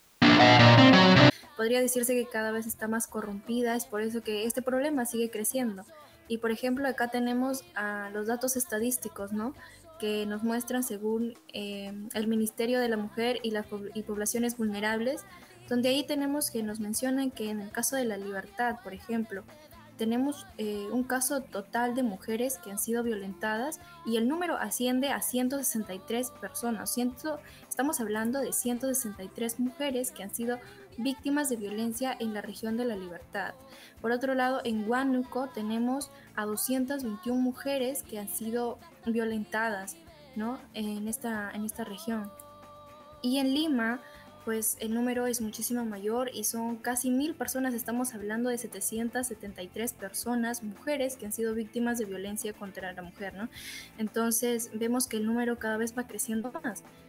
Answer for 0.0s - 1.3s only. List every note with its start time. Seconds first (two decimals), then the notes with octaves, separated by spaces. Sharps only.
0.22 A#3 D4
0.40 D#5 F#5
0.59 A#2
0.78 C4
0.93 F#3
1.16 C3 D4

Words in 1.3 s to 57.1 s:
podría decirse que cada vez está más corrompida, es por eso que este problema sigue creciendo. Y por ejemplo, acá tenemos a los datos estadísticos, ¿no? Que nos muestran según eh, el Ministerio de la Mujer y, las y Poblaciones Vulnerables, donde ahí tenemos que nos mencionan que en el caso de la libertad, por ejemplo, tenemos eh, un caso total de mujeres que han sido violentadas y el número asciende a 163 personas. Ciento, estamos hablando de 163 mujeres que han sido víctimas de violencia en la región de la libertad. Por otro lado, en Huánuco tenemos a 221 mujeres que han sido violentadas ¿no? en, esta, en esta región. Y en Lima pues el número es muchísimo mayor y son casi mil personas, estamos hablando de 773 personas, mujeres que han sido víctimas de violencia contra la mujer, ¿no? Entonces vemos que el número cada vez va creciendo más